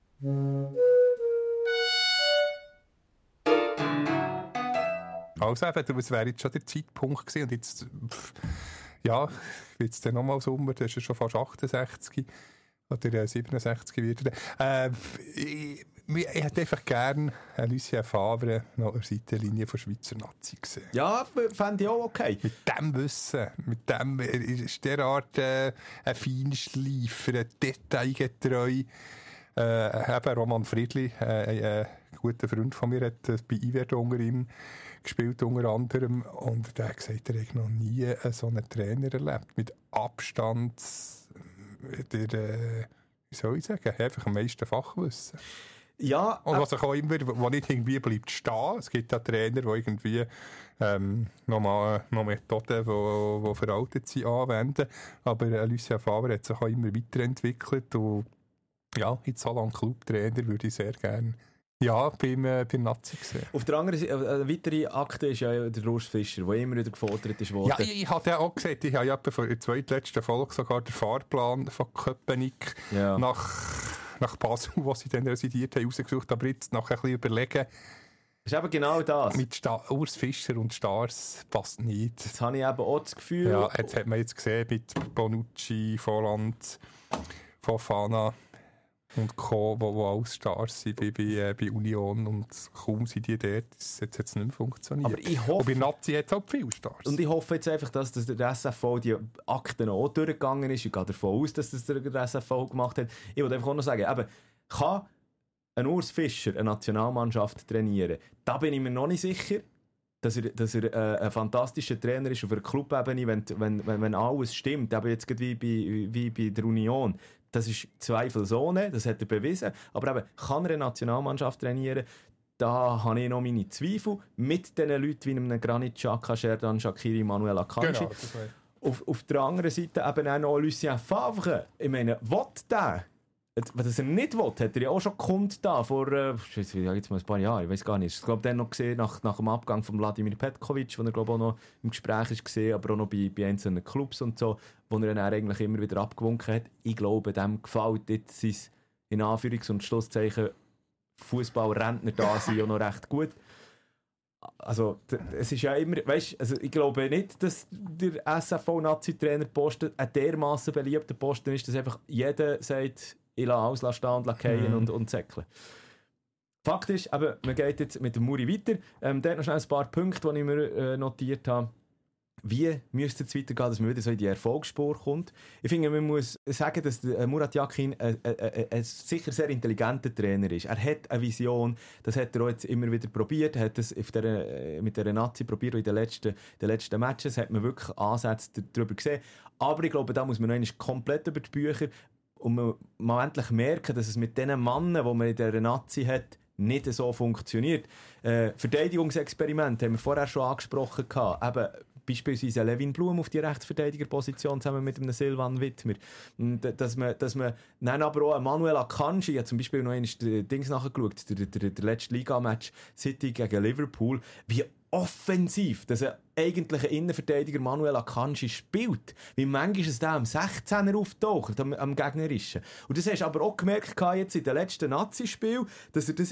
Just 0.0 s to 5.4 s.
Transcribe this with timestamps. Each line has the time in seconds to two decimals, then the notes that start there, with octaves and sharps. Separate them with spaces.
0.20 C#3
0.75 B4
1.18 A#4
1.67 F#5
2.20 D5
3.46 D#4 F4 A4 A#4 D5
3.77 B2 D3 E3 G#3
4.06 G#2 C#3 F#3 E4 F#4
4.55 B3 F#5
4.74 F2 E5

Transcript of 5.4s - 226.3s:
Also eben, das wäre jetzt schon der Zeitpunkt gewesen und jetzt, pff, ja, jetzt dann nochmal Sommer, das ist er schon fast 68 oder 67 äh, wird er. Äh, ich, ich hätte einfach gerne Lucien Favre noch eine Seitenlinie von Schweizer Nazi gesehen. Ja, fände ich auch okay. Mit dem Wissen, mit dem ist derart äh, ein Feinschleifer, detailgetreu. Äh, eben Roman Friedli, äh, ein guter Freund von mir, hat bei Iwert unter ihm gespielt, unter anderem. Und der hat gesagt, er hat noch nie so einen Trainer erlebt. Mit Abstand der, äh, wie soll ich sagen, einfach am meisten Fachwissen. Ja. Und was auch immer, wo nicht irgendwie bleibt stehen. Es gibt ja Trainer, die irgendwie ähm, nochmal noch Methoden, die, die veraltet sind, anwenden. Aber äh, Lucien Favre hat sich auch immer weiterentwickelt und ja, jetzt so lange Clubtrainer würde ich sehr gerne ja, beim, äh, beim Nazi gesehen. Auf der anderen Seite, äh, eine weitere Akte ist ja der Urs Fischer, der immer wieder gefordert ist worden. Ja, ich, ich hatte ja auch gesagt, ich habe ja in der zweitletzten Folge sogar den Fahrplan von Köpenick ja. nach nach Basel, wo sie dann residiert haben, rausgesucht. Aber jetzt nachher ein bisschen überlegen, das ist eben genau das. Mit Sta Urs Fischer und Stars passt nicht. Das habe ich eben auch das Gefühl. Ja, jetzt hat man jetzt gesehen mit Bonucci, Volland, Fofana und Co., wo, wo alles Stars sind bei, bei, äh, bei Union und kaum sind die dort, jetzt hat es nicht mehr funktioniert. Aber ich hoffe, und bei Nazi hat es auch viele Stars. Und ich hoffe jetzt einfach, dass, dass der SFV die Akten auch durchgegangen ist. Ich gehe davon aus, dass das der SFV gemacht hat. Ich wollte einfach auch noch sagen, eben, kann ein Urs Fischer eine Nationalmannschaft trainieren? Da bin ich mir noch nicht sicher dass er, dass er äh, ein fantastischer Trainer ist auf der Clubebene, wenn, wenn, wenn, wenn alles stimmt, eben jetzt wie bei, wie bei der Union, das ist zweifelsohne, das hat er bewiesen, aber eben, kann er eine Nationalmannschaft trainieren, da habe ich noch meine Zweifel, mit den Leuten wie einem Granit Xhaka, Sherdan Shakiri, Manuel Akanji. Genau, auf, auf der anderen Seite eben auch noch Lucien Favre. Ich meine, was der was er nicht will, hat er ja auch schon kundgetan vor, äh, ich jetzt mal ein paar Jahren, ich weiß gar nicht. Ich glaube, dann noch gesehen, nach, nach dem Abgang von Wladimir Petkovic, wo er, glaube auch noch im Gespräch ist gesehen, aber auch noch bei, bei einzelnen Clubs und so, wo er dann eigentlich immer wieder abgewunken hat. Ich glaube, dem gefällt jetzt sein, in Anführungs- und Schlusszeichen, Fußballrentner da sind auch noch recht gut. Also, es ist ja immer, weißt, also ich glaube nicht, dass der SFV-Nazi-Trainer-Posten ein dermaßen beliebter Posten ist, dass einfach jeder sagt, ich lasse alles stehen und lackieren mhm. und, und säckeln. Fakt ist, eben, man geht jetzt mit dem Muri weiter. Ähm, da noch schnell ein paar Punkte, die ich mir äh, notiert habe. Wie müsste es weitergehen, dass man wieder so in die Erfolgsspur kommt? Ich finde, man muss sagen, dass der Murat Yakin ein, ein, ein, ein, sicher sehr intelligenter Trainer ist. Er hat eine Vision, das hat er auch jetzt immer wieder probiert, er hat es der, äh, mit der Nazi probiert, in den letzten, den letzten Matches hat man wirklich Ansätze darüber gesehen. Aber ich glaube, da muss man noch komplett über die Bücher und man mal endlich merken, dass es mit den Männern, die man in dieser Nazi hat, nicht so funktioniert. Äh, Verteidigungsexperiment haben wir vorher schon angesprochen gehabt. Eben, beispielsweise Levin Blum auf die Rechtsverteidigerposition zusammen mit einem Silvan Wittmer. Dass man, dass man dann aber auch Manuel Akanji, ja zum Beispiel noch einmal Dings nachgeschaut, der, der, der letzte Liga-Match City gegen Liverpool, wie offensiv, dass er eigentliche Innenverteidiger Manuel Akanji spielt. Wie manchmal es da am 16er auftaucht, am, am gegnerischen. Und das hast du aber auch gemerkt jetzt in den letzten Nazi-Spielen, dass er das